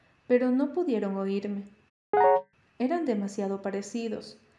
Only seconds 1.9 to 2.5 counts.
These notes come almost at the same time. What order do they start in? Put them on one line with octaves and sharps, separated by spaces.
G#4 F#5 A#5 C#5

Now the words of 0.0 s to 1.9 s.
pero no pudieron oírme.